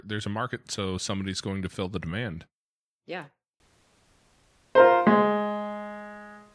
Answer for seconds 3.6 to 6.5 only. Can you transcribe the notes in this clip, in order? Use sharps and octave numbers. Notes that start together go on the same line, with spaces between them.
F4 A#4 C5
G#3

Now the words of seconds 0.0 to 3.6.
There's a market, so somebody's going to fill the demand. Yeah.